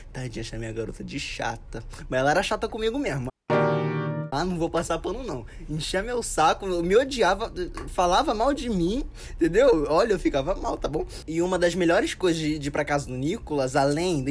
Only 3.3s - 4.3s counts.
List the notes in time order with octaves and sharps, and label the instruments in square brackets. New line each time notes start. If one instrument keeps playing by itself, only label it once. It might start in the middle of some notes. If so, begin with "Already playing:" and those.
[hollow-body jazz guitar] A#2 D3 [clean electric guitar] D#3 [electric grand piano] F#4 G4 [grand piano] A#4 D5